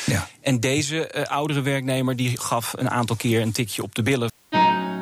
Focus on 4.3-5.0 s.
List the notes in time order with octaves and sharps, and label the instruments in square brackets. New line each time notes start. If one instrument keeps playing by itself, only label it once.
[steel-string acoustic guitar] A2 F#3 C#4 [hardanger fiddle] D#4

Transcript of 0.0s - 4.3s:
Ja. En deze uh, oudere werknemer die gaf een aantal keer een tikje op de billen